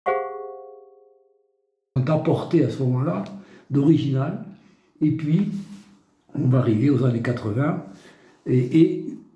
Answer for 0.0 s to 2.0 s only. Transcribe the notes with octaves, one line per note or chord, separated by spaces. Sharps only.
G4 G#4 C5 F5 F#5 C#6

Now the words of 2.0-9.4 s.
ont apporté à ce moment-là, d'original, et puis on va arriver aux années 80, et, et